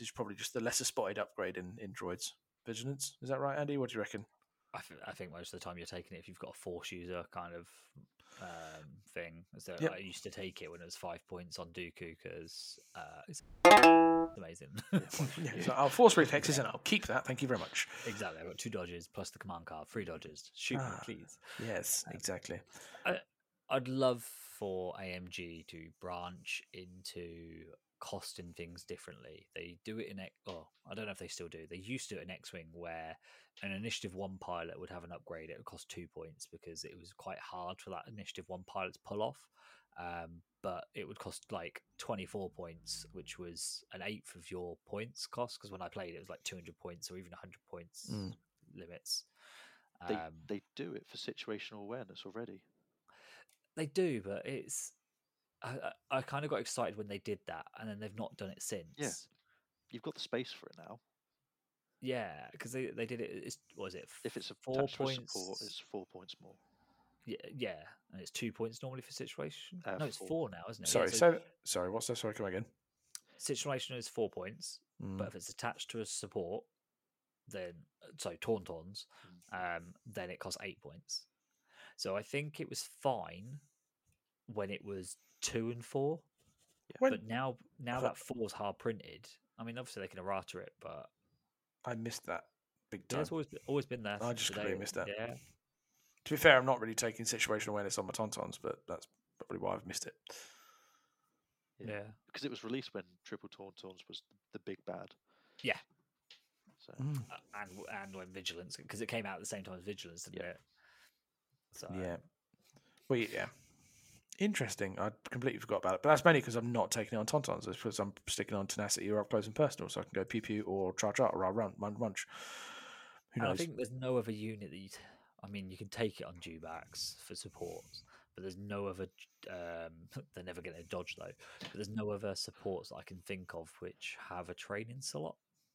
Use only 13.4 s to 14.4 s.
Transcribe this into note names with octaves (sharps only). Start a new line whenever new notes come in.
F3
G#3
B2
E3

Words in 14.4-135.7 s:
amazing. Yeah, so I'll force reflexes and I'll keep that. Thank you very much. exactly. I've got two dodges plus the command card, three dodges. Shoot Ah. me, please. Yes, exactly. I'd love for AMG to branch into costing things differently. They do it in X. Oh, I don't know if they still do. They used to do it in X-wing, where an Initiative One pilot would have an upgrade. It would cost two points because it was quite hard for that Initiative One pilot to pull off. Um, but it would cost like 24 points, which was an eighth of your points cost. Because when I played, it was like 200 points or even 100 points Mm. limits. They Um, they do it for situational awareness already. They do, but it's. I, I, I kind of got excited when they did that, and then they've not done it since. Yeah, You've got the space for it now. Yeah, because they, they did it. It's, what was it? If it's a four attached points? support, it's four points more. yeah, yeah, and it's two points normally for situation. Uh, no, it's four. four now, isn't it? Yeah, Sorry, so so sorry. What's that? Sorry, come again. situation is four points, Mm. but if it's attached to a support, then so tauntauns, um, then it costs eight points. So I think it was fine when it was two and four, When but now now thought- that four's hard printed. I mean, obviously they can errata it, but I missed that big yeah, it's always been, always been there. I just the completely missed that. Yeah, To be fair, I'm not really taking situational awareness on my tauntauns, but that's probably why I've missed it. Yeah. yeah. Because it was released when Triple Tauntauns was the big bad. Yeah. So Mm. Uh, and and when vigilance because it came out at the same time as vigilance, didn't Yeah. it? So Yeah. Well, yeah. Interesting. I completely forgot about it, but that's mainly because I'm not taking it on tauntauns. It's because I'm sticking on tenacity or up close and personal, so I can go pew pew or charge out or I'll run, run munch. Who And I think there's no other unit that you. T- I mean, you can take it on dewbacks for supports, but there's no other. Um, they're never going to dodge though. But there's no other supports that I can think of which have a training slot.